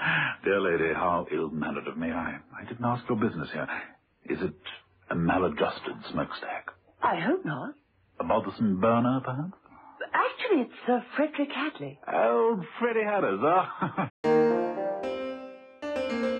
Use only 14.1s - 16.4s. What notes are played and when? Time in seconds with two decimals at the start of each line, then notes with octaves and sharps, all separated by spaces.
14.24 D#3 A#3
14.50 F3
14.76 G3
15.03 C4
15.82 D4
15.96 C4
16.10 A#3
16.23 C4